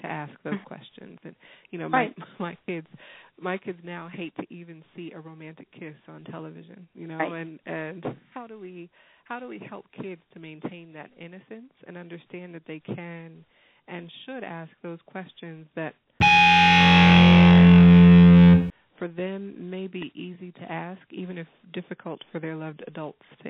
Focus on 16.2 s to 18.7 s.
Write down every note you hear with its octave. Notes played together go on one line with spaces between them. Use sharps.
F2 G#5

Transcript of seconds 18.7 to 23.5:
for them may be easy to ask even if difficult for their loved adults to